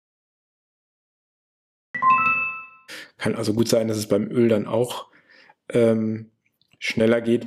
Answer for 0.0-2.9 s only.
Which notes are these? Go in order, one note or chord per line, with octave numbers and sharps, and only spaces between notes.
B6
C6
E7
E6
E7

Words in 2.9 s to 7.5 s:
Kann also gut sein, dass es beim Öl dann auch ähm, schneller geht.